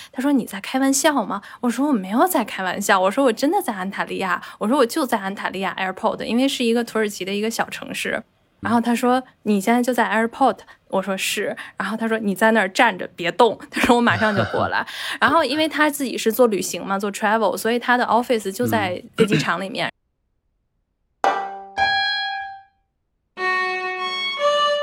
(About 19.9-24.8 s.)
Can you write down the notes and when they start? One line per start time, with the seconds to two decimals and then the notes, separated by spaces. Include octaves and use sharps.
21.24 G3
21.78 G5 G#5
23.38 F#4
24.00 C#6
24.39 D5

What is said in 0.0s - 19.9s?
他说：“你在开玩笑吗？”我说：“我没有在开玩笑，我说我真的在安塔利亚，我说我就在安塔利亚 airport，因为是一个土耳其的一个小城市。” 然后他说：“你现在就在 airport。” 我说是。然后他说：“你在那儿站着，别动。”他说：“我马上就过来。”然后因为他自己是做旅行嘛，做 travel，所以他的 office 就在飞机场里面。